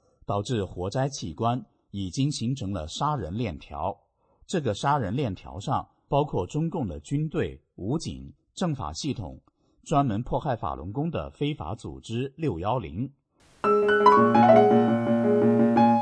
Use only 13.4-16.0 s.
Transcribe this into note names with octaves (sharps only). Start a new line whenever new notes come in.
G#3 E6
G#3
F#6
G#3
B5
A#2 C#6
A#2 G#5
F#5
E5
G#3 F#5
A#2
A#2
A#2
G#3
A#2
A#2
A#2 G#5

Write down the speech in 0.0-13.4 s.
导致活摘器官已经形成了杀人链条。这个杀人链条上包括中共的军队、武警、政法系统、专门迫害法轮功的非法组织“六幺零”、